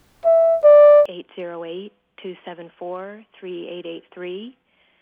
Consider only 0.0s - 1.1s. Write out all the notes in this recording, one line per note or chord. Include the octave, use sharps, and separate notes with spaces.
E5
D5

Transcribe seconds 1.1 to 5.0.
808 274 3883.